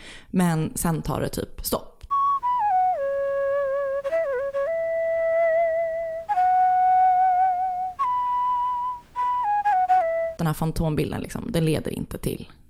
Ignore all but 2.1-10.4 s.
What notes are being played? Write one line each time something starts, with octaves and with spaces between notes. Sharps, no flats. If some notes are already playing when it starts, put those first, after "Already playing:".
Already playing: C#6
B5
G#5
F#5
C#5
C#5
E5
C#5
B4
C#5
C#5
E5
G#5
F#5
C#6
B5
B5
G#5
G#5
F#5
F#5
E5